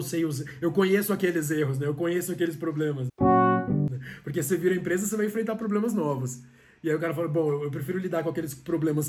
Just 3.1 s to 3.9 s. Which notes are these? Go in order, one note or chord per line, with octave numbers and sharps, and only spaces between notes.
A#2 F#3 C#4 F#4
D3 G3 B3